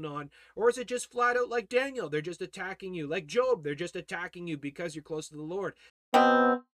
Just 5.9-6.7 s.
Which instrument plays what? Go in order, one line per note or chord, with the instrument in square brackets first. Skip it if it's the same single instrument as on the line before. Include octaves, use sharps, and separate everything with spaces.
[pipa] B2 C4 [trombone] B3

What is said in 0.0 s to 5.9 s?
on? Or is it just flat out like Daniel? They're just attacking you. Like Job, they're just attacking you because you're close to the Lord.